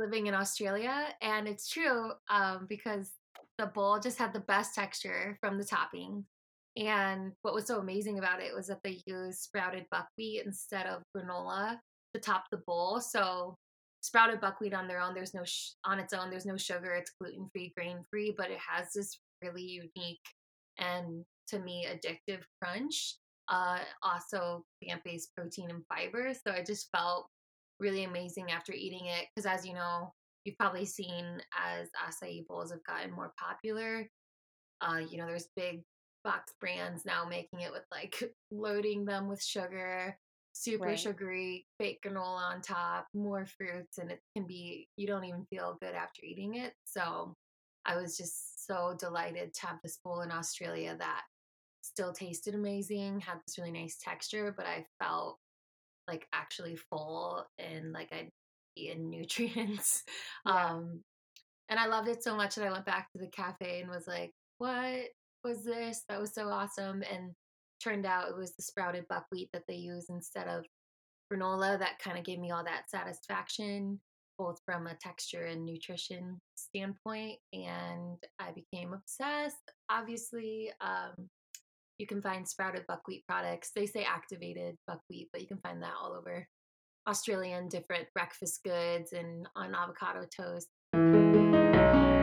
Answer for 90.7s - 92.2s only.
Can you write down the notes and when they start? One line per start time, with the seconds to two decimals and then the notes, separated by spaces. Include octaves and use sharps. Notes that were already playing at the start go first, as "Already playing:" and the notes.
90.93 E3
91.13 G#3
91.34 G#3
91.53 D#4
91.73 B1
91.93 C#4